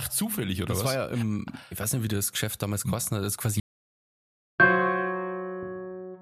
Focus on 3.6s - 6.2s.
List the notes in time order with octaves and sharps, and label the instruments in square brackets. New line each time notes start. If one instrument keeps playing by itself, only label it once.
[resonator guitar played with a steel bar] F#3 [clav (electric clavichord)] F4 C5 [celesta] G6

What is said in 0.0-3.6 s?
Ach, zufällig, oder Das was? war ja im, ich weiß nicht, wie das Geschäft damals gekostet hat, das ist quasi